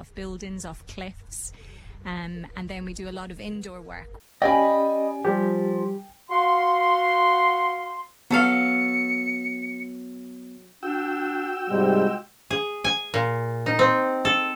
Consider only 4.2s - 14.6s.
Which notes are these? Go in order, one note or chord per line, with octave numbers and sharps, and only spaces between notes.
C#4 G4 D5 D#5 G5 G#5 B5
F3 G3 G4
F#4 F5 F#5 C6
F#3 B3 A4 F5 C#7
D4 F#4 G5 E6
G#2 C3 G3 G#3
G#4
G#5
A#2
D#4
C4
A4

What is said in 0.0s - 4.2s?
off buildings, off cliffs. Um, and then we do a lot of indoor work,